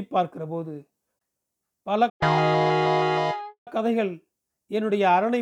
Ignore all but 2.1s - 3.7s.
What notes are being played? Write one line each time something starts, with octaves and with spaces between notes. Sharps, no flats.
D#3 F#4 G#4 D#5 F5 B5